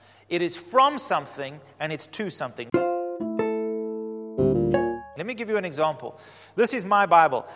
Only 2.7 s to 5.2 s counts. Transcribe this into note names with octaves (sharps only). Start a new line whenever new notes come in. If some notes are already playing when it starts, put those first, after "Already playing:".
F4 C5 F5
A3 E4
A4
D2 A2 C3 G3
A#2
C#5 G#5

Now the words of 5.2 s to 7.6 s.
Let me give you an example. This is my Bible.